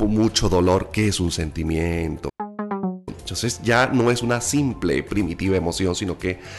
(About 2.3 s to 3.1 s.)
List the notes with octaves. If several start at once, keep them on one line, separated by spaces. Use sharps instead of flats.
G#3
G#3
G3
F#3